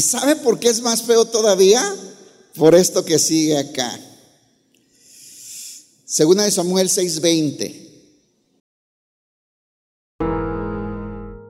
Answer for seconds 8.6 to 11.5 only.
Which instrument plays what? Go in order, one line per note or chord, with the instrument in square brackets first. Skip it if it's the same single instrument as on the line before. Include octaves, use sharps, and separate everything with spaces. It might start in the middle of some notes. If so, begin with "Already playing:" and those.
[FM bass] F1 [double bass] G#2 G#3 [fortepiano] E3 [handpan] A#4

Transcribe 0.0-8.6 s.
sabe por qué es más feo todavía? Por esto que sigue acá. Segunda de Samuel 6:20,